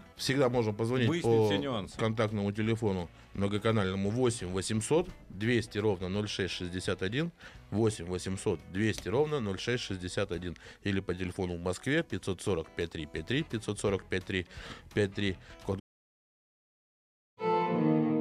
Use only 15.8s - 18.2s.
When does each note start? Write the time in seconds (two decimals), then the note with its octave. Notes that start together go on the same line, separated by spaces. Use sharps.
17.39 F3 A4 B4
17.69 D#3 A#3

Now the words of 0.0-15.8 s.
Всегда можем позвонить по контактному телефону многоканальному 8 800 200 ровно 0661 8 800 200 ровно 0661 или по телефону в Москве 540 5353 540 5353 код